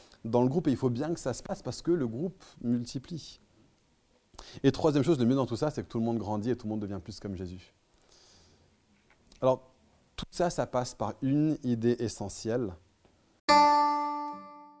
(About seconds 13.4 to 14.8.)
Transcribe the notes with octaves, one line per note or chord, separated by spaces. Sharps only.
D4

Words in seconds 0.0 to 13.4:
dans le groupe et il faut bien que ça se passe parce que le groupe multiplie. Et troisième chose, le mieux dans tout ça, c'est que tout le monde grandit et tout le monde devient plus comme Jésus. Alors, tout ça, ça passe par une idée essentielle.